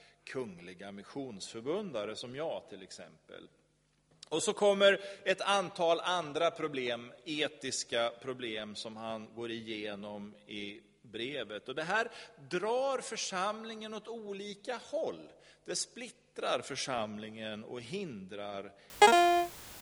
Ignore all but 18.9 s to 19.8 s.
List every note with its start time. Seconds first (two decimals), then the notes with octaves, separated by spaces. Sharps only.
19.02 G#4
19.07 A#3
19.12 F4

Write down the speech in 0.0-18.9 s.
kungliga missionsförbundare, som jag till exempel. Och så kommer ett antal andra problem, etiska problem, som han går igenom i brevet. Och det här drar församlingen åt olika håll. Det splittrar församlingen och hindrar